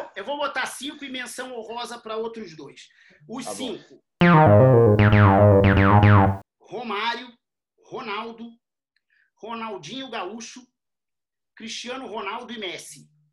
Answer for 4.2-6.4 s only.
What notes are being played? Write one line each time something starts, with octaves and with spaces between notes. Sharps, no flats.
F3
D#3
G#2
C3
A#2
G#2
G#2
G#2
G2
G#2
G2
G2
G2
G#2
G#2
G2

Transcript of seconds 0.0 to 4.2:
É eu vou botar cinco e menção honrosa para outros dois. Os tá cinco: bom.